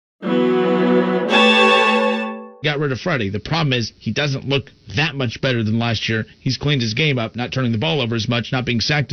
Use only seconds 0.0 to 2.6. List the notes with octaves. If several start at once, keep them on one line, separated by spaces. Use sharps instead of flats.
E3 F#3 B3
A3 G4 B4 C#5 A5